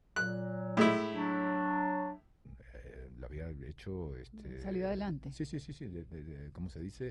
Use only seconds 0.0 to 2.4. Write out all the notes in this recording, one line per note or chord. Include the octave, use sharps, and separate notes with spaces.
A#2 F#3 F#6
A2 G#3 E4
F#3 D4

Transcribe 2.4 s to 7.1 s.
eh, lo había hecho. Este, Salió adelante. Sí, sí, sí, sí. de- de- de- ¿Cómo se dice?